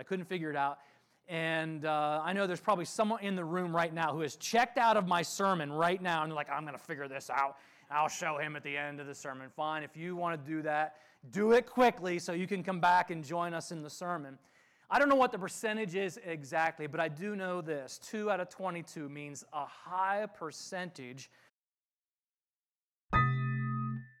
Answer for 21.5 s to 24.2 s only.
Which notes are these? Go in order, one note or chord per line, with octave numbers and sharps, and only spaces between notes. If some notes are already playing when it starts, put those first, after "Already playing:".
C3 A3 D#6 A6 B6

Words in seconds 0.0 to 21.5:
I couldn't figure it out. And uh, I know there's probably someone in the room right now who has checked out of my sermon right now and like, I'm going to figure this out. I'll show him at the end of the sermon. Fine, if you want to do that, do it quickly so you can come back and join us in the sermon. I don't know what the percentage is exactly, but I do know this 2 out of 22 means a high percentage